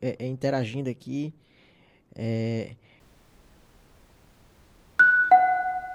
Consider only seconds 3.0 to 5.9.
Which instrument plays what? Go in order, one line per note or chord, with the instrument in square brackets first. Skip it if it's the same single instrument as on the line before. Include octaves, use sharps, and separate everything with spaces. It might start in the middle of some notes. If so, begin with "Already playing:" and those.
[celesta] F#6
F#5